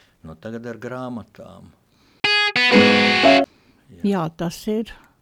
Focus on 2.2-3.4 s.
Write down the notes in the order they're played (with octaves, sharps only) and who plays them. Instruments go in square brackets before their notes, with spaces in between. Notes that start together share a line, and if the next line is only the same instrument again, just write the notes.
[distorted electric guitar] G#4
B3
[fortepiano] G#2 G#3 B3 [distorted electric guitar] F#4 G#4
[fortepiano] C#4 E5 F5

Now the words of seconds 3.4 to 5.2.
Jā. Jā, tas ir.